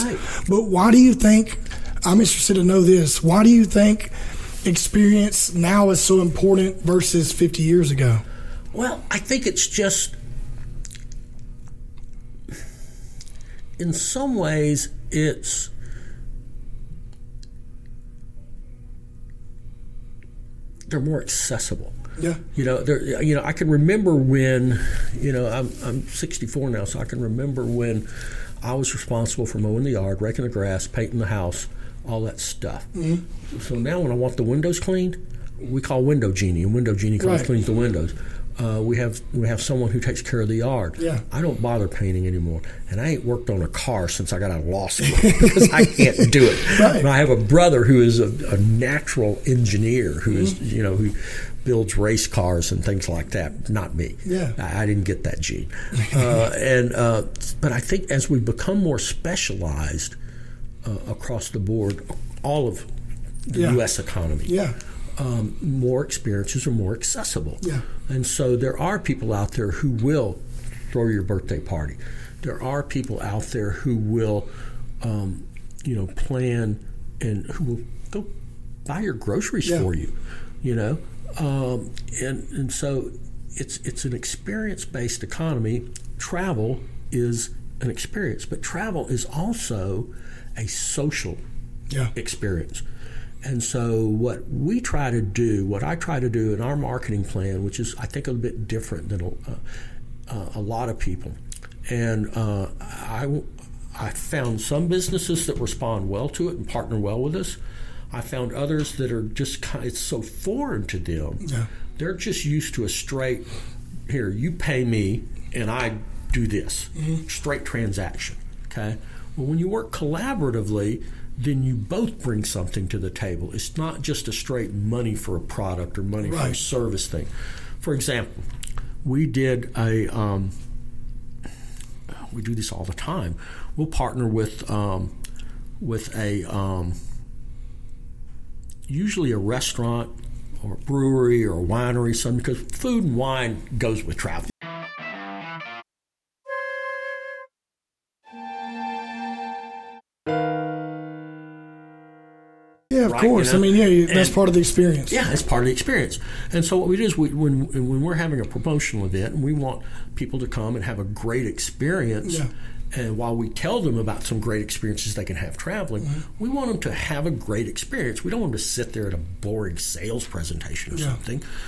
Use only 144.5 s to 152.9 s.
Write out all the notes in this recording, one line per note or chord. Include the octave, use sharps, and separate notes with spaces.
E3
D5
D#2 E5
G2
E3
F4 D5
C5 C#5 C6
A#3 G5 A5
D#3 B4 F5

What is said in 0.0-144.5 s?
Right. But why do you think? I'm interested to know this. Why do you think? Experience now is so important versus 50 years ago. Well, I think it's just, in some ways, it's they're more accessible. Yeah. You know, there. You know, I can remember when, you know, I'm I'm 64 now, so I can remember when I was responsible for mowing the yard, raking the grass, painting the house, all that stuff. So now, when I want the windows cleaned, we call Window Genie, and Window Genie comes Right. cleans the windows. Uh, we have we have someone who takes care of the yard. Yeah. I don't bother painting anymore, and I ain't worked on a car since I got out of law school because I can't do it. Right. And I have a brother who is a, a natural engineer who is Mm-hmm. you know who builds race cars and things like that. Not me. Yeah. I, I didn't get that gene. uh, and uh, but I think as we become more specialized uh, across the board, all of the Yeah. U.S. economy Yeah. um, more experiences are more accessible. Yeah. And so there are people out there who will throw your birthday party. There are people out there who will, um, you know, plan and who will go buy your groceries Yeah. for you. You know, um, and and so it's it's an experience based economy. Travel is an experience, but travel is also a social Yeah. experience. And so, what we try to do, what I try to do in our marketing plan, which is, I think, a bit different than a, uh, a lot of people, and uh, I, I found some businesses that respond well to it and partner well with us. I found others that are just kind it's so foreign to them. Yeah. They're just used to a straight, here, you pay me and I do this, straight transaction. Okay? Well, when you work collaboratively, then you both bring something to the table. It's not just a straight money for a product or money for a service thing. For example, we did a, um, we do this all the time. We'll partner with, um, with a, um, usually a restaurant or brewery or a winery, something because food and wine goes with travel.